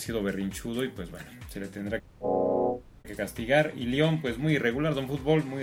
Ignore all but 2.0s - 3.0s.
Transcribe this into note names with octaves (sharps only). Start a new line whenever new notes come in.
F#2 B2 F#3 G#3 B3